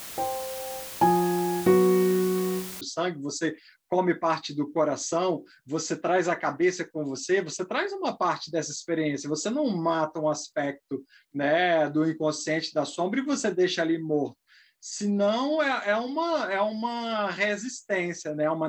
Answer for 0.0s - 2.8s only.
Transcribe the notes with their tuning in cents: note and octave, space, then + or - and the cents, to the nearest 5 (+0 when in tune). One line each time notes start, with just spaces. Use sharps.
C5 +0 G5 +0
F3 +20 G#5 +0
F#3 +0 B3 +0 F#4 +0